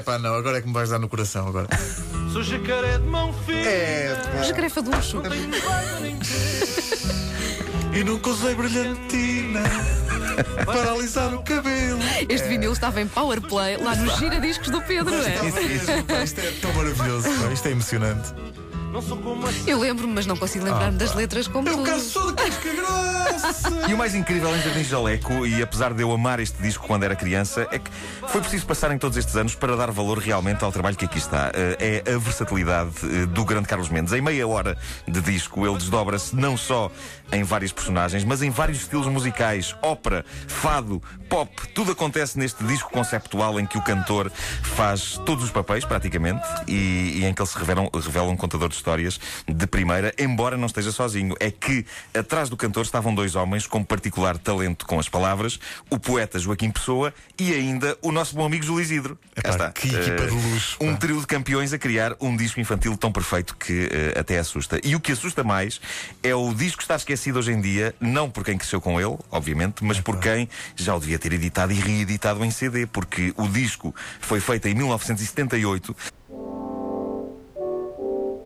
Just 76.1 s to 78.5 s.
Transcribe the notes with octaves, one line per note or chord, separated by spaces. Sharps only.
G2 A3 C4
E2 F#4 D5
A3 A#3 C4 D4 G4